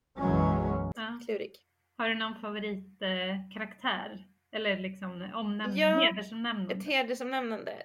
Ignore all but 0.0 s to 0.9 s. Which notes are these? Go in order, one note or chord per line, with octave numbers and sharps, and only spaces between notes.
B1 F#2 E3 F#3 G#3 C#4